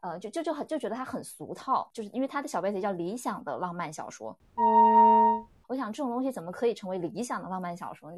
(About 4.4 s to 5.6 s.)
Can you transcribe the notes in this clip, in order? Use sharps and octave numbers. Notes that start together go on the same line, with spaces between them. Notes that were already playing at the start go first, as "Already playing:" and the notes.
A3 A#5